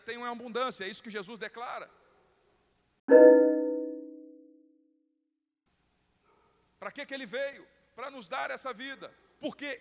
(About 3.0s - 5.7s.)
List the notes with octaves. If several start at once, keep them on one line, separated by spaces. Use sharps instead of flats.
C#4 D#4 E4 B4 D#5